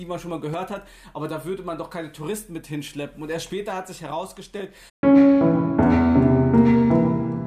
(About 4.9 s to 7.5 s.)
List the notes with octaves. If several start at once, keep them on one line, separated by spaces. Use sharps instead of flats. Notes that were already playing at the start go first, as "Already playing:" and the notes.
C#4
E3
E2
C3
A#3
E3